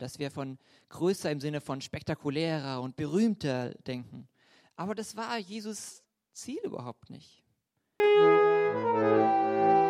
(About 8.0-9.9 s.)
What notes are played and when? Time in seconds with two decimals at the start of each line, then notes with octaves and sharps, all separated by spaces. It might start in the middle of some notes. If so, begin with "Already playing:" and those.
Already playing: G#4
8.16 E3
8.40 E3
8.64 A2
8.73 B4
8.82 A#4
8.87 A2
8.92 A4
9.01 G#4
9.09 E3 G4
9.33 A2
9.57 E3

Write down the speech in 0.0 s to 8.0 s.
dass wir von größer im Sinne von spektakulärer und berühmter denken. Aber das war Jesus Ziel überhaupt nicht.